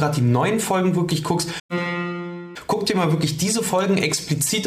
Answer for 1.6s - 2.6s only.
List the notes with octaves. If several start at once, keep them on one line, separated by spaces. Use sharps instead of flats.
F3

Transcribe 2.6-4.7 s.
guck dir mal wirklich diese Folgen explizit